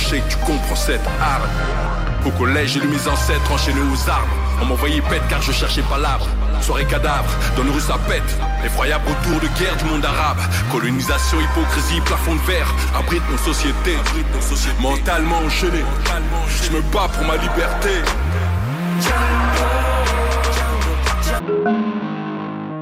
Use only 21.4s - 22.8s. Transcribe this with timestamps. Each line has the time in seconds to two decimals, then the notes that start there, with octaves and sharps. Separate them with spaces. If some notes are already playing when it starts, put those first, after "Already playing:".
Already playing: F#2 E3
21.48 G#4
21.66 G#3 A3
22.02 D#3
22.37 G#2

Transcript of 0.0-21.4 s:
je sais que tu comprends cette arme. Au collège, j'ai lu mes ancêtres enchaînés aux armes. On m'envoyait pète car je cherchais pas l'arbre. Soirée cadavre, dans le rue ça pète. Effroyable retour de guerre du monde arabe. Colonisation, hypocrisie, plafond de verre. Abrite nos sociétés. Mentalement enchaîné. Je me bats pour ma liberté.